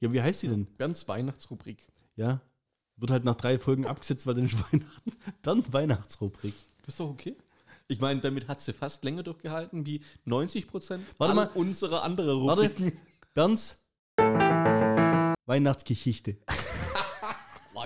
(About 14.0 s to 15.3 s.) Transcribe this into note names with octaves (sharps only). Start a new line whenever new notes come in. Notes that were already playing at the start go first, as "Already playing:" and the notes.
A2 A4
E3
G4
E3
A2
A2
E3
E3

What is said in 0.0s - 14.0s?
Ja, wie heißt die denn? Ganz Weihnachtsrubrik. Ja, wird halt nach drei Folgen abgesetzt, weil dann ist Weihnachten. Dann Weihnachtsrubrik. Ist doch okay. Ich meine, damit hat sie fast länger durchgehalten wie 90 Prozent Warte mal. unserer anderen Warte, Rubriken. Bernds